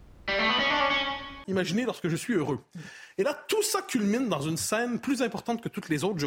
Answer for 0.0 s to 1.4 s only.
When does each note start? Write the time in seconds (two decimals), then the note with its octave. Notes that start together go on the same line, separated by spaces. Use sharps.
0.29 G3
0.39 A3
0.49 B3
0.59 C#4
0.70 D4
0.80 C#4
0.91 C#4